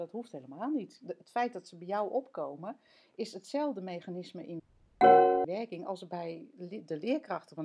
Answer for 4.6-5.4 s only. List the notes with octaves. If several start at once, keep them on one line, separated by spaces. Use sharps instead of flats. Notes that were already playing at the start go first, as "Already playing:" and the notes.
C#4 F#4 A#4 C#5 F#5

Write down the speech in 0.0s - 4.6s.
dat hoeft helemaal niet. De- het feit dat ze bij jou opkomen, is hetzelfde mechanisme in